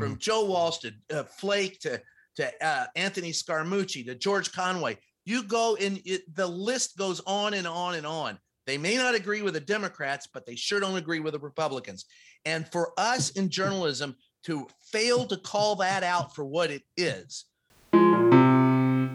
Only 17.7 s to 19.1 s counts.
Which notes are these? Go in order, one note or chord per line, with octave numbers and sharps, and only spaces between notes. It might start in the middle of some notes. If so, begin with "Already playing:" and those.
F3 G#3
A#2
C3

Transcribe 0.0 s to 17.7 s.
from Joe Walsh to uh, Flake to to uh, Anthony Scaramucci to George Conway. You go and it, the list goes on and on and on. They may not agree with the Democrats, but they sure don't agree with the Republicans. And for us in journalism to fail to call that out for what it is,